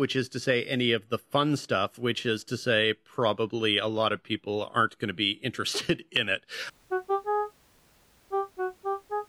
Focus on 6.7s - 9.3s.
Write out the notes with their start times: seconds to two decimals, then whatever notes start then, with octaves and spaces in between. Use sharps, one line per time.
6.92 F#4
7.10 G4
7.27 G#4
8.33 G4
8.59 F#4
8.86 G4
9.12 G#4